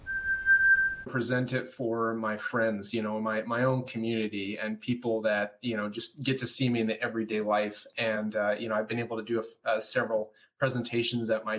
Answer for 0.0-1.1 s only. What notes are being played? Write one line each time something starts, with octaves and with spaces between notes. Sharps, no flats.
G6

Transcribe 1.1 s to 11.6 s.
present it for my friends, you know, my my own community and people that you know just get to see me in the everyday life. And uh, you know, I've been able to do a, uh, several presentations at my